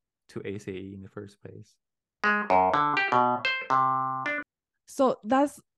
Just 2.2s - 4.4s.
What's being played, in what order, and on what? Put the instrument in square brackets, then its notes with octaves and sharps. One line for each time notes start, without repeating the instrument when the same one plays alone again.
[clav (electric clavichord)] G#3
F#2
D3
G4
B2
C5
C3
D4